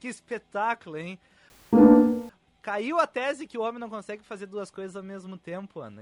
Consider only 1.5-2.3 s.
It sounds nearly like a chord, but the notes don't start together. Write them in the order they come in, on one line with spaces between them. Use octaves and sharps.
A#3 B3 D4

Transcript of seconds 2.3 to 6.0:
Caiu a tese que o homem não consegue fazer duas coisas ao mesmo tempo, Ana.